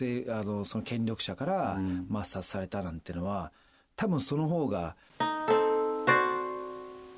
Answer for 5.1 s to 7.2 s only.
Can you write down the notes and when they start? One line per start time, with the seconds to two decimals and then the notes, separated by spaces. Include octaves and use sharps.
5.20 D#4
5.48 C4 A4
6.07 F#4 C5 D5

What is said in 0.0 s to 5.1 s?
あの、その権力者から抹殺されたなんていうのは、多分その方が